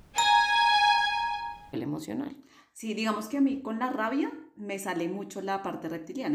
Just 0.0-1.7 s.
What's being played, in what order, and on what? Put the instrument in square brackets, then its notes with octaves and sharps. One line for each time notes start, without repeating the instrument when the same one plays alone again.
[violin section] G#5 [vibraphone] A#5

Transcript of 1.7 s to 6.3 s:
el emocional. Sí, digamos que a mí con la rabia me sale mucho la parte reptiliana.